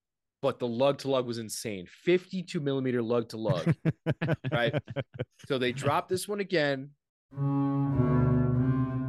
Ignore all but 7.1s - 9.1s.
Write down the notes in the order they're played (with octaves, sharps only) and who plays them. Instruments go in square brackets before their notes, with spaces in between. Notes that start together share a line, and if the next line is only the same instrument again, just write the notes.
[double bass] C#3
D2 B2
C3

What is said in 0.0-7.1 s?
but the lug to lug was insane 52 millimeter lug to lug. Right. so they dropped this one again.